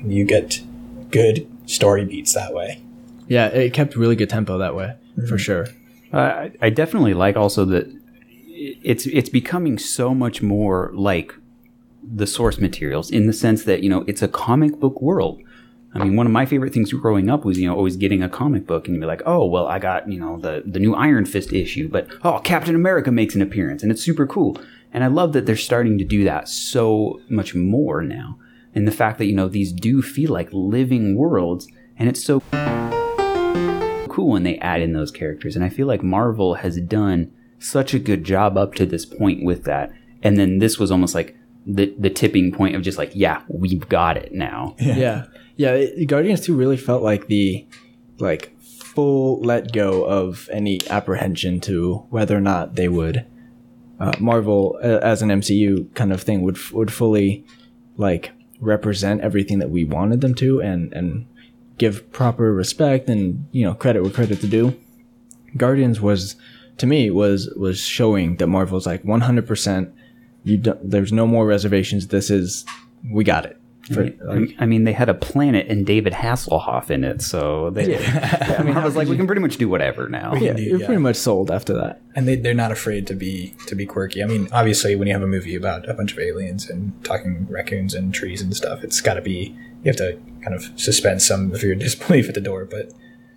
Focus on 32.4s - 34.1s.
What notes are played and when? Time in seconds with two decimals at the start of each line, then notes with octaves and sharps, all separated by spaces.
32.53 D3
32.66 A#2
32.92 A#4
33.18 G4
33.35 F4
33.55 F3
33.68 G4
33.81 A4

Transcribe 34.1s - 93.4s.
cool when they add in those characters. And I feel like Marvel has done such a good job up to this point with that. And then this was almost like the the tipping point of just like, yeah, we've got it now. yeah. Yeah. It, guardians 2 really felt like the like full let go of any apprehension to whether or not they would uh, marvel uh, as an mcu kind of thing would would fully like represent everything that we wanted them to and and give proper respect and you know credit where credit to do guardians was to me was was showing that marvel's like 100% you don't, there's no more reservations this is we got it for, like, I mean, they had a planet and David Hasselhoff in it, so they. I mean, I was like, we can pretty much do whatever now. yeah, do, you're yeah. pretty much sold after that and they they're not afraid to be to be quirky. I mean, obviously, when you have a movie about a bunch of aliens and talking raccoons and trees and stuff, it's got to be you have to kind of suspend some of your disbelief at the door. But